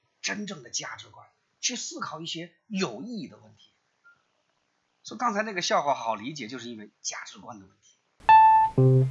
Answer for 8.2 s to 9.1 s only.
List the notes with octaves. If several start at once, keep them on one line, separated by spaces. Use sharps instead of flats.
A5
C3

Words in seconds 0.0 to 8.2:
真正的价值观，去思考一些有意义的问题。所以刚才那个笑话好理解，就是因为价值观的问题，